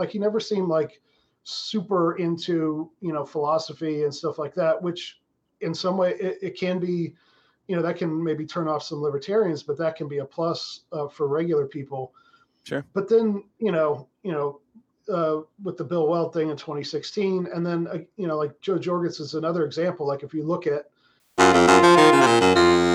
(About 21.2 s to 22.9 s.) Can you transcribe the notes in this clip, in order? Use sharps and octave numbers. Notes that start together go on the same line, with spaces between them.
F#2 F4
F2
F#2 F4
F3
D#3
C#3
C3
A#2
F#2
F2 F4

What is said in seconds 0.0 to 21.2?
Like he never seemed like super into you know philosophy and stuff like that which in some way it, it can be you know that can maybe turn off some libertarians but that can be a plus uh, for regular people. Sure. But then you know you know uh, with the bill weld thing in 2016 and then uh, you know like jo jorgensen is another example like if you look at